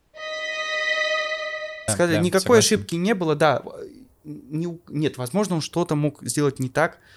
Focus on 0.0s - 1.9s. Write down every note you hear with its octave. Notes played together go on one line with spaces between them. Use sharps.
D#5 B6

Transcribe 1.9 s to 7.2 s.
сказали, да, никакой согласен. ошибки не было, да. Не нет, возможно, он что-то мог сделать не так